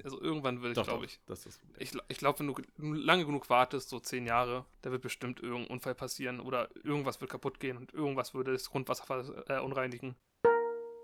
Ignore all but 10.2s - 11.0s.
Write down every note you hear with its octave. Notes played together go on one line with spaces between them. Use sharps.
A#4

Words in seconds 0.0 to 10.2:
Also irgendwann will ich, glaube ich, Das ist. Ich, ich glaube, wenn du lange genug wartest, so zehn Jahre, da wird bestimmt irgendein Unfall passieren oder irgendwas wird kaputt gehen und irgendwas würde das Grundwasser vers- äh.